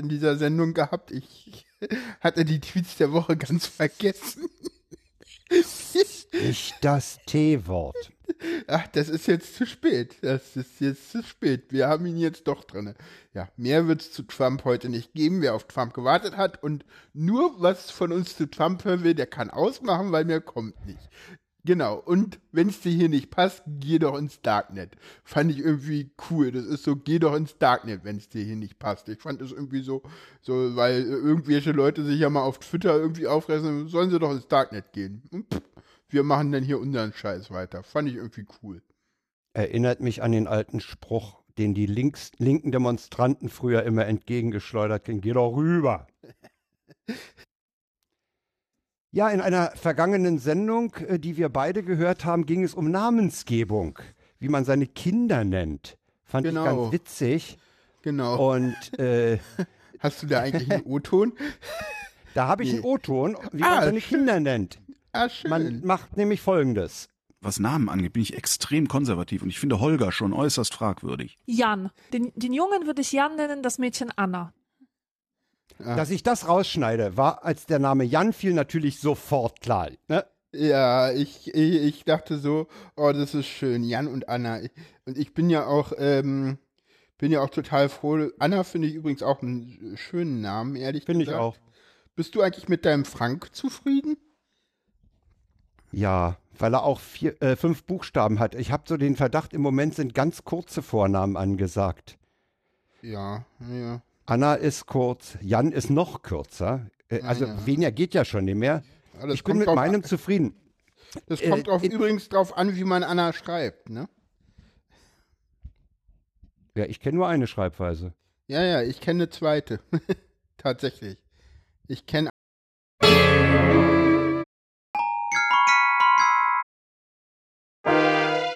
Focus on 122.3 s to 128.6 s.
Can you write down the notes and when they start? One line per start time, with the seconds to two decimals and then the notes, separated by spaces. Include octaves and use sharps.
123.03 F2 C#3 A3 G#4 A4 D5
123.69 E4 D5
124.95 G#5 A#5
125.32 F6 G#6 C7 C#7
125.51 B5 C#6
125.67 F6 B6 C#7 D#7
126.00 B5 C6 F6
126.18 E6 G#6 C7
127.86 D#3 D#4 F4 G4 B4 F5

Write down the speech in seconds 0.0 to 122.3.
in dieser Sendung gehabt. Ich hatte die Tweets der Woche ganz vergessen. Nicht das T-Wort. Ach, das ist jetzt zu spät. Das ist jetzt zu spät. Wir haben ihn jetzt doch drin. Ja, mehr wird es zu Trump heute nicht geben, wer auf Trump gewartet hat. Und nur was von uns zu Trump hören will, der kann ausmachen, weil mehr kommt nicht. Genau, und wenn es dir hier nicht passt, geh doch ins Darknet. Fand ich irgendwie cool. Das ist so, geh doch ins Darknet, wenn es dir hier nicht passt. Ich fand es irgendwie so, so, weil irgendwelche Leute sich ja mal auf Twitter irgendwie aufreißen, sollen sie doch ins Darknet gehen. Und pff, wir machen dann hier unseren Scheiß weiter. Fand ich irgendwie cool. Erinnert mich an den alten Spruch, den die links, linken Demonstranten früher immer entgegengeschleudert kriegen. Geh doch rüber. Ja, in einer vergangenen Sendung, äh, die wir beide gehört haben, ging es um Namensgebung, wie man seine Kinder nennt. Fand genau. ich ganz witzig. Genau. Und äh, hast du da eigentlich einen O-Ton? Da habe ich Nee. einen O-Ton, wie Ah, man seine schön. Kinder nennt. Ah, schön. Man macht nämlich folgendes. Was Namen angeht, bin ich extrem konservativ und ich finde Holger schon äußerst fragwürdig. Jan. Den, den Jungen würde ich Jan nennen, das Mädchen Anna. Dass ich das rausschneide, war, als der Name Jan fiel, natürlich sofort klar. Ne? Ja, ich, ich, ich dachte so, oh, das ist schön, Jan und Anna. Und ich bin ja auch, ähm, bin ja auch total froh. Anna finde ich übrigens auch einen schönen Namen, ehrlich Finde ich gesagt. auch. Bist du eigentlich mit deinem Frank zufrieden? Ja, weil er auch vier, äh, fünf Buchstaben hat. Ich habe so den Verdacht, im Moment sind ganz kurze Vornamen angesagt. Ja, ja. Anna ist kurz, Jan ist noch kürzer. Äh, also ja. weniger geht ja schon nicht mehr. Ja, ich bin mit drauf meinem an. zufrieden. Das Äh, kommt auch in- übrigens drauf an, wie man Anna schreibt, ne? Ja, ich kenne nur eine Schreibweise. Ja, ja, ich kenne eine zweite. Tatsächlich. Ich kenne